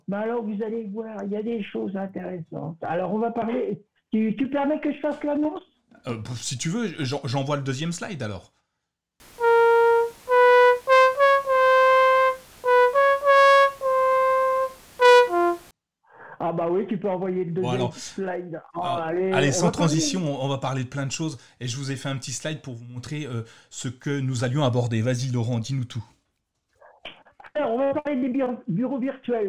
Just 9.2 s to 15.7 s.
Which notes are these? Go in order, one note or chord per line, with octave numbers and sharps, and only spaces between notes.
A#4
B4
C5
C#5
C5
B4
C#5
C#5
C5
B4
F4